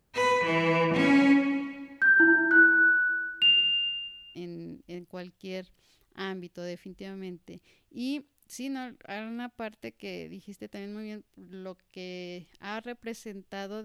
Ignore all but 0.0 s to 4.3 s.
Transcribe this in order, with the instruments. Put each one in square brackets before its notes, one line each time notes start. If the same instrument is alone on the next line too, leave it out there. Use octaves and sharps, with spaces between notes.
[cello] B4
E3
C#4
[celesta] G6
E4
F#6
F7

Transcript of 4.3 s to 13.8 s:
en, en cualquier ámbito, definitivamente. Y Sí, no, hay una parte que dijiste también muy bien, lo que ha representado